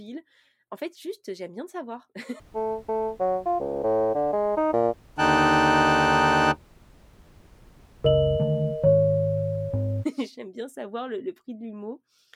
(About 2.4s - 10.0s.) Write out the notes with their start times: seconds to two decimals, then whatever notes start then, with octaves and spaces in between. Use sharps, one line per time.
2.55 A3
2.88 A3
3.20 F#3
3.46 F4
3.60 C#2
3.83 A2
4.15 D3
4.33 G#3
4.57 D#4
4.73 A#2
5.18 D#2 D3 D#4 G5 A5 F#6
8.04 F#1 C#2 C#3 A#4 D#5 F#7
8.40 D3 D#3 A3
8.84 G#2 D#3 C#5
9.73 G#2 C4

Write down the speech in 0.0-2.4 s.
villes. En fait, juste, j'aime bien savoir.